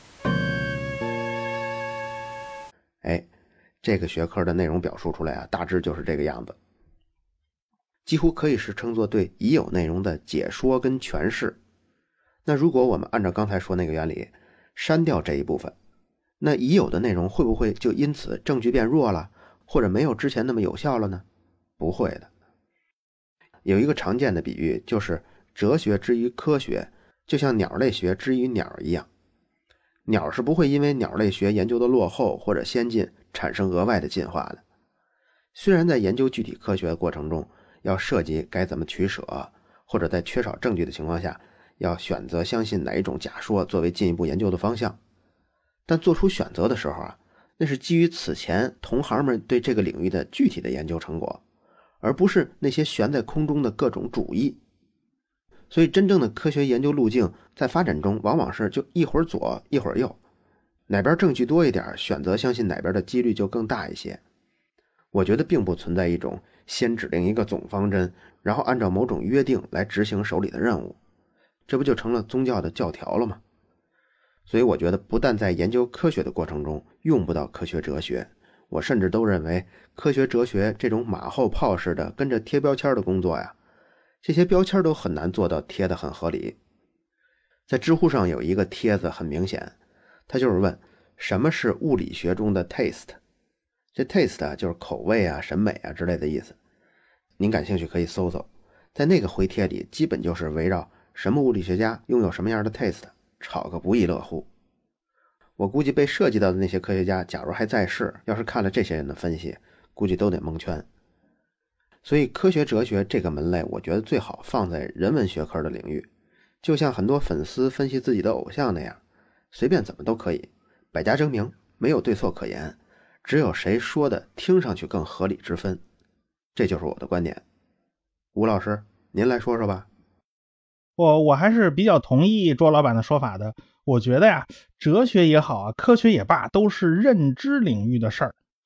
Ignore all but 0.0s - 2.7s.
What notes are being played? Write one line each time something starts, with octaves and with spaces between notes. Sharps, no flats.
C#2 B2 D3 F3 A#3 C#5 C6 G6
A#2 A5